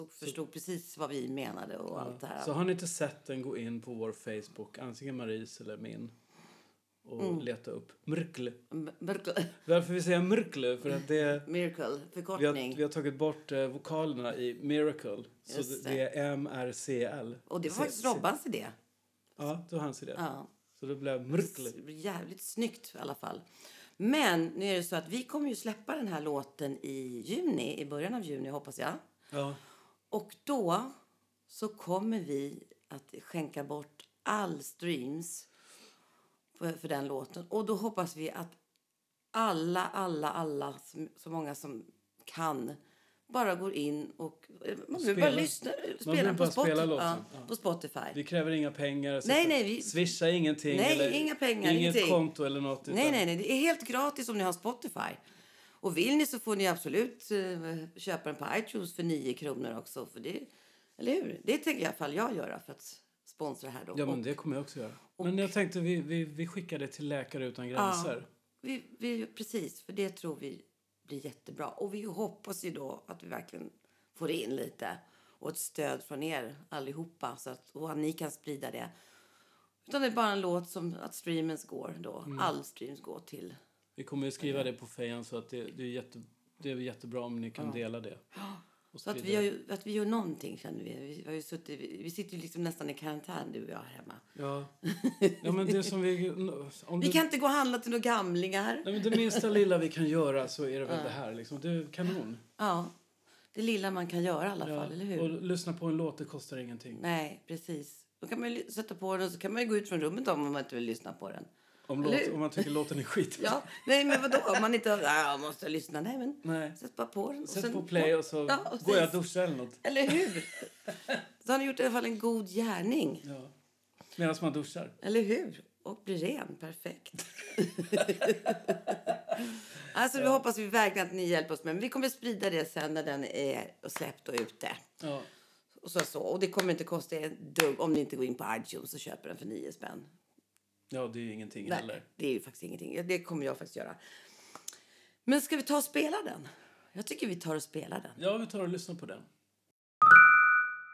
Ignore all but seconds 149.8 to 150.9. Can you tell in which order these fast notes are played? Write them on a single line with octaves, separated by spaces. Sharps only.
D#6 E6 F#6 D7